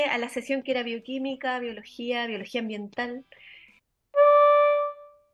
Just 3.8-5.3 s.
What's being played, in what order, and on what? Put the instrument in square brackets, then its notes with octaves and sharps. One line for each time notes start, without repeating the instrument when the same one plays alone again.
[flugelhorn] D5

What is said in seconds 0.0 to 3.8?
a la sesión que era bioquímica, biología, biología ambiental.